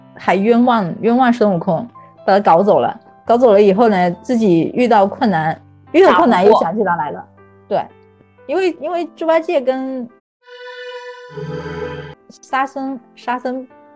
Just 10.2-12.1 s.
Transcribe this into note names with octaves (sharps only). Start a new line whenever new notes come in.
B4 B5 F#6 A6
E2 D3 G#4 A4 B4 G6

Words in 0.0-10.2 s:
还冤枉冤枉孙悟空，把他搞走了，搞走了以后呢，自己遇到困难，遇到困难又想起他来了，对，因为因为猪八戒跟